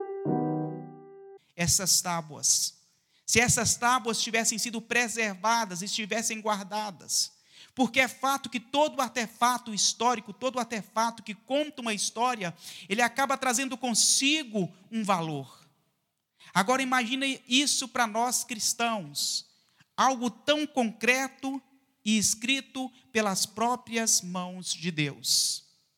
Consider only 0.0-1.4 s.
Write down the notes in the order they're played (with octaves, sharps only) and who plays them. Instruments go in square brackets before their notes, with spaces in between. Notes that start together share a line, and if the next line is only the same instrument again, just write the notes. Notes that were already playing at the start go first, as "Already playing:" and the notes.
Already playing: [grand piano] G4
D#3 F#3 B3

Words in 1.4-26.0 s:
a essas tábuas, se essas tábuas tivessem sido preservadas, estivessem guardadas. Porque é fato que todo artefato histórico, todo artefato que conta uma história, ele acaba trazendo consigo um valor. Agora imagine isso para nós cristãos, algo tão concreto e escrito pelas próprias mãos de Deus.